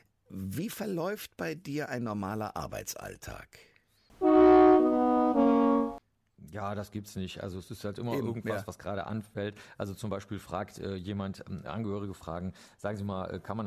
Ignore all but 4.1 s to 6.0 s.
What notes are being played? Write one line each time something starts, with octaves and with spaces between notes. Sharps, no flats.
D#4 F#4
B3 D#4
A#3 C#4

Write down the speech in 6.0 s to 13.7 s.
Ja, das gibt's nicht. Also es ist halt immer Eben, irgendwas, ja. was gerade anfällt. Also zum Beispiel fragt äh, jemand, äh, Angehörige fragen, sagen Sie mal, äh, kann man